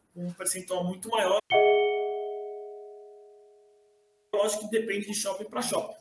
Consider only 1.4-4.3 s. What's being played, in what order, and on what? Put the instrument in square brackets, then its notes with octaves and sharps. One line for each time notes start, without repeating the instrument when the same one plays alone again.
[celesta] G#4 D#5 E5 F#5 C#7 G7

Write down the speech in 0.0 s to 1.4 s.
com um percentual muito maior.